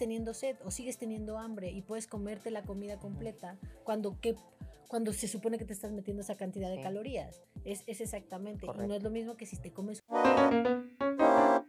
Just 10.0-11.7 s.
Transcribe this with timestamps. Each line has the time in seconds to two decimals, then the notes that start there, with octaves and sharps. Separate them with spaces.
10.11 A#3 D4 F#4 B4 D#5
10.25 C4
10.37 C#4
10.51 A#3
10.65 B3
11.01 C#4
11.19 A#3 C#4 D#4 E4 G4 C5
11.37 D4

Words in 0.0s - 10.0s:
teniendo sed o sigues teniendo hambre y puedes comerte la comida completa cuando, que, cuando se supone que te estás metiendo esa cantidad de calorías. Es, es exactamente. Y no es lo mismo que si te comes